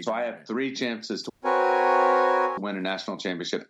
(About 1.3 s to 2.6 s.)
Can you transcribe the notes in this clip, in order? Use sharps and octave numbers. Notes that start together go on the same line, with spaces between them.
C4 F#4 A#4 B4 C#5 G#5